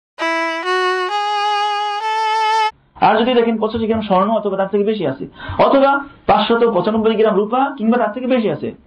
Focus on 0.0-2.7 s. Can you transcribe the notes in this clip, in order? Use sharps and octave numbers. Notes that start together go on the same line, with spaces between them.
E4
F#4
G#4
A4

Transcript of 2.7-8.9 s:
আর যদি দেখেন পঁচাশি গ্রাম স্বর্ণ অথবা তার থেকে বেশি আছে, অথবা পাঁচশত পঁচানব্বই গ্রাম রূপা কিংবা তার থেকে বেশি আছে,